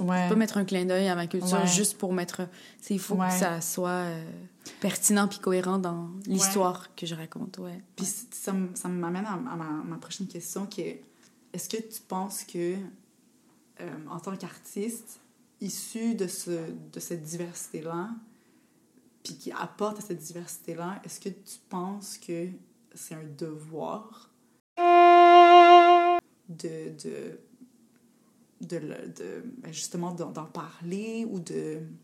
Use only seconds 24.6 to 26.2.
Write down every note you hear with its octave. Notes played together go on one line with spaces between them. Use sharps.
F4